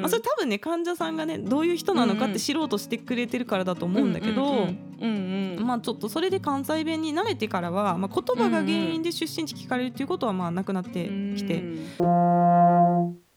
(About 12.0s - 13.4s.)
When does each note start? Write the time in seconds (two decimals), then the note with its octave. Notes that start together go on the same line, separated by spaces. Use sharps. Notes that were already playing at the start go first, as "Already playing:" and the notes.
Already playing: F3